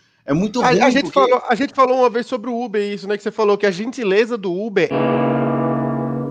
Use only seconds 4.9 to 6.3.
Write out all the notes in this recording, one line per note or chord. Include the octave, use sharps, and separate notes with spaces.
C#3 E3 A#3 D#4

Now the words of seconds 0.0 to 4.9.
É muito ruim. A, a, gente porque... falou, a gente falou uma vez sobre o Uber isso, né? Que você falou que a gentileza do Uber